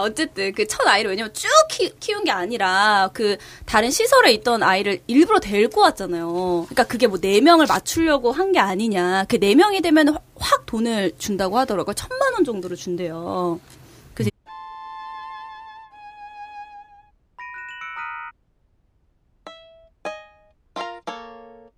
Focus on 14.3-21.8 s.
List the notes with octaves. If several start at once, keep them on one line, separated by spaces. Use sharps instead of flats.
A5 C6
G#5
B5 A#6 D7 D#7
F#6 A#6 E7
E7 F#7
E6 F#6 C#7 D7
A#5 D#6 F6 F#6 B6 D#7
E5
D#5 G#5
F4 A#4 E5 F5 A#5
A#3 A4 C#5